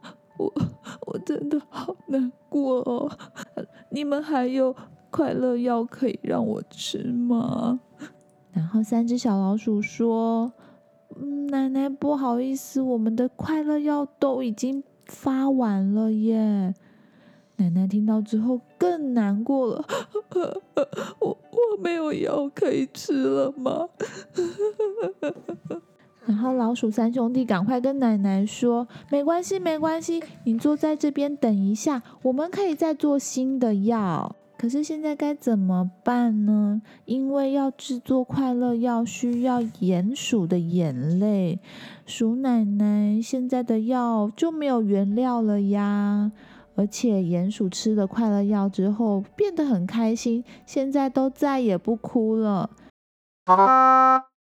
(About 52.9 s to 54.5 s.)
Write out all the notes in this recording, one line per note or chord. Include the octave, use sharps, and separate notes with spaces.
F#3
G3
C4